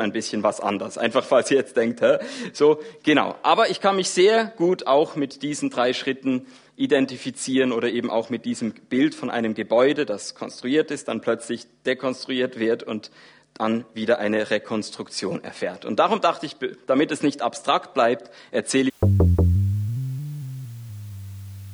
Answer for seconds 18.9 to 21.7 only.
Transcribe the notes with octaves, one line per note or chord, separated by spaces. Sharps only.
G2
F2
F2
G2
G#2
A#2
C3
D3
C3
A#2
G#2
G2